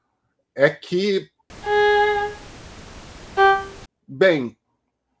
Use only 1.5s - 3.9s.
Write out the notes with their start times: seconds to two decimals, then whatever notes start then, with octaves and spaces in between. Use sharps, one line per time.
1.66 G#4
3.38 G4